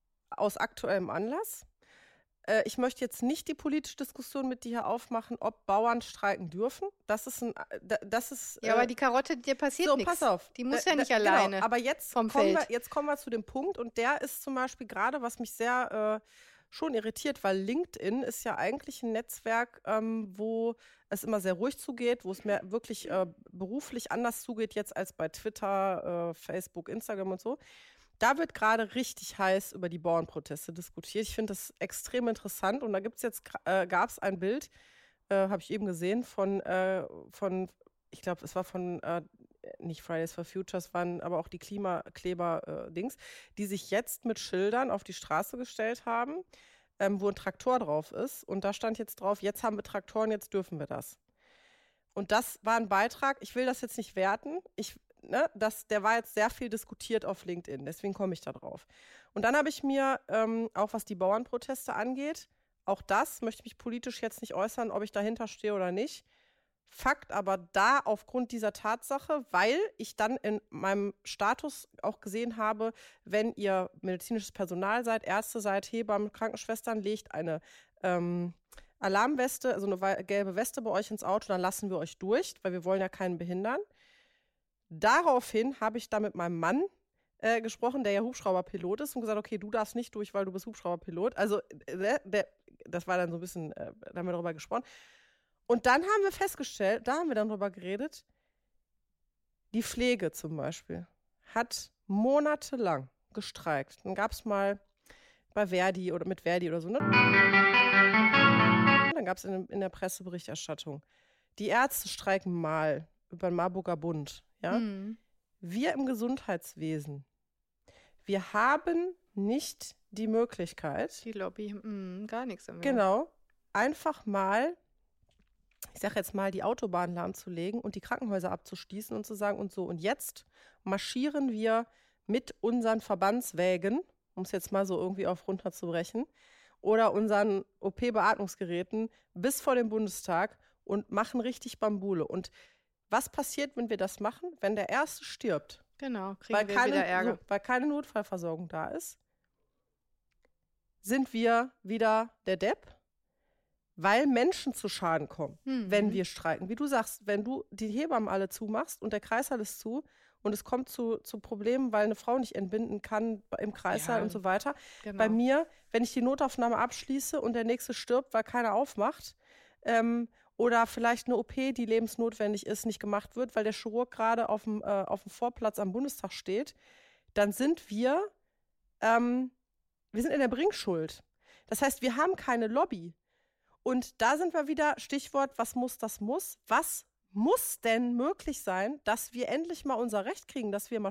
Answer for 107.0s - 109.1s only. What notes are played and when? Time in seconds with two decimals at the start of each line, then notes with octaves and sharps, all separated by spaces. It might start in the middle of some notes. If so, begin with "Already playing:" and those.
Already playing: B1 A2 G3 D4
107.13 B3 B4
107.33 G3 G4
107.53 G3 G4
107.73 B3 B4
107.93 G3 G4
108.14 A3 A4
108.33 B1 A2 F#3 C#4 C#5
108.59 A3 A4
108.87 C#4 C#5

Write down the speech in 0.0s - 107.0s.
aus aktuellem Anlass. Äh, ich möchte jetzt nicht die politische Diskussion mit dir hier aufmachen, ob Bauern streiken dürfen. Das ist ein, äh, das ist. Ja, äh, aber die Karotte, dir passiert so, nichts. pass auf. Die muss Äh, ja nicht da- alleine. Genau, aber jetzt vom kommen, Feld. wir, jetzt kommen wir zu dem Punkt und der ist zum Beispiel gerade, was mich sehr äh, schon irritiert, weil LinkedIn ist ja eigentlich ein Netzwerk, ähm, wo es immer sehr ruhig zugeht, wo es mehr wirklich äh, beruflich anders zugeht jetzt als bei Twitter, äh, Facebook, Instagram und so. Da wird gerade richtig heiß über die Bauernproteste diskutiert. Ich finde das extrem interessant und da gibt's jetzt äh, gab es ein Bild, äh, habe ich eben gesehen von äh, von ich glaube, es war von äh, nicht Fridays for Futures, waren aber auch die Klimakleber-Dings, die sich jetzt mit Schildern auf die Straße gestellt haben, ähm, wo ein Traktor drauf ist. Und da stand jetzt drauf, jetzt haben wir Traktoren, jetzt dürfen wir das. Und das war ein Beitrag, ich will das jetzt nicht werten. Ich, ne, das, der war jetzt sehr viel diskutiert auf LinkedIn, deswegen komme ich da drauf. Und dann habe ich mir, ähm, auch was die Bauernproteste angeht, auch das möchte ich mich politisch jetzt nicht äußern, ob ich dahinter stehe oder nicht. Fakt aber da aufgrund dieser Tatsache, weil ich dann in meinem Status auch gesehen habe, wenn ihr medizinisches Personal seid, Ärzte seid, Hebammen, Krankenschwestern, legt eine ähm, Alarmweste, also eine gelbe Weste bei euch ins Auto, dann lassen wir euch durch, weil wir wollen ja keinen behindern. Daraufhin habe ich da mit meinem Mann äh, gesprochen, der ja Hubschrauberpilot ist, und gesagt, okay, du darfst nicht durch, weil du bist Hubschrauberpilot. Also, äh, der, der, das war dann so ein bisschen, äh, da haben wir darüber gesprochen. Und dann haben wir festgestellt, da haben wir dann drüber geredet, Die Pflege zum Beispiel hat monatelang gestreikt. Dann gab es mal bei Verdi oder mit Verdi oder so, ne?